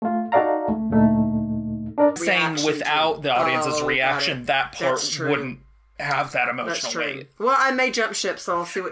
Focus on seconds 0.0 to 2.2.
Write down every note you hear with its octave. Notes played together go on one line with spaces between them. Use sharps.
A3 F4
D#4 F#4 A4 D5 F5 A#5
C#2 A3
D2 A#2 A3 D#4
D4 A#4 D5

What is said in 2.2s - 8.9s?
saying without the audience's Oh, reaction, that part wouldn't have that emotional That's true. weight. Well, I may jump ship, so I'll see what.